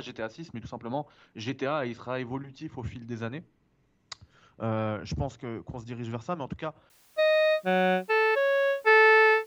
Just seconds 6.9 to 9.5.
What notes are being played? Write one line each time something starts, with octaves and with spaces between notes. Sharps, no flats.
D#5
F#3
A4
C#5
A4